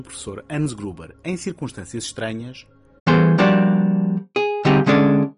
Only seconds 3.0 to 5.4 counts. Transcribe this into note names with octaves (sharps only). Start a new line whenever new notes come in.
E3 G3 B3 G#4 A4 C5
F3 G3 A#3 D4 F#4 D5
G#4
D3 G3 C4 D#4 G4 G#4
D3 G#3 C#4 D4 A4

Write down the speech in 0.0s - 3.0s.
professor Hans Gruber em circunstâncias estranhas,